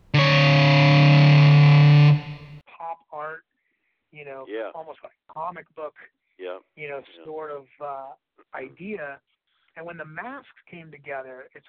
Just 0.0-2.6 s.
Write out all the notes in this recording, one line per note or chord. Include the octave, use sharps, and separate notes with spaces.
D3 C#5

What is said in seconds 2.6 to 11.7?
pop art, you know, Yeah. almost like comic book yeah. you know, Yeah. sort of uh, idea. And when the masks came together, it's